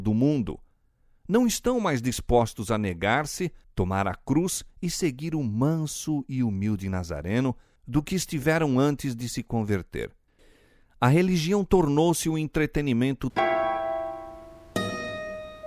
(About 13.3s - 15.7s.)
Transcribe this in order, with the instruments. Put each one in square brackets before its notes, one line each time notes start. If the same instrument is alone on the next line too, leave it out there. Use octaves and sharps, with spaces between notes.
[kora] E4 C#5 [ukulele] F4 E5 G5
[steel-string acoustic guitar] D#5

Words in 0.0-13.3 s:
do mundo. Não estão mais dispostos a negar-se, tomar a cruz e seguir o manso e humilde Nazareno do que estiveram antes de se converter. A religião tornou-se o entretenimento